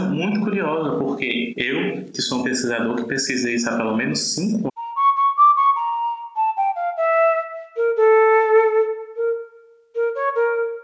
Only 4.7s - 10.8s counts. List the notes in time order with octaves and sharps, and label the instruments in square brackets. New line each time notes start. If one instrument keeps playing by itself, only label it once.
[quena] A#5
C#6
C#6
D6
C#6
A#5
A5
G5
F5
E5
A#4
A4
A#4
A#4
C#5
A#4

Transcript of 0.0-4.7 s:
muito curiosa, porque eu, que sou um pesquisador que pesquisei isso há pelo menos cinco